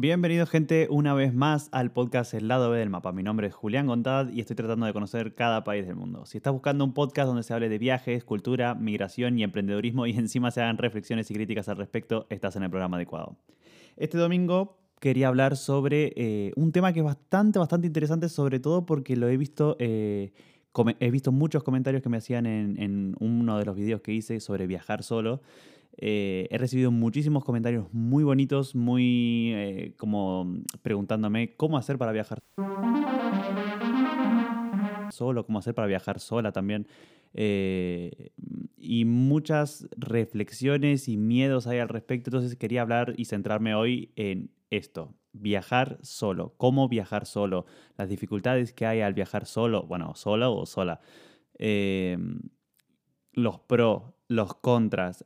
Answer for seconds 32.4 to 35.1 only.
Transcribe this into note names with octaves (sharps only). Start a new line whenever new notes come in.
G3
A#3
D4
C4
A#3
G3
G#3
A#3
C4
D#4
C4
G#3
A#3
G3
G#3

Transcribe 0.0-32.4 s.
Bienvenido gente una vez más al podcast El lado B del mapa. Mi nombre es Julián Gontad y estoy tratando de conocer cada país del mundo. Si estás buscando un podcast donde se hable de viajes, cultura, migración y emprendedurismo y encima se hagan reflexiones y críticas al respecto, estás en el programa adecuado. Este domingo quería hablar sobre eh, un tema que es bastante, bastante interesante, sobre todo porque lo he visto... Eh, he visto muchos comentarios que me hacían en, en uno de los videos que hice sobre viajar solo eh, he recibido muchísimos comentarios muy bonitos, muy eh, como preguntándome cómo hacer para viajar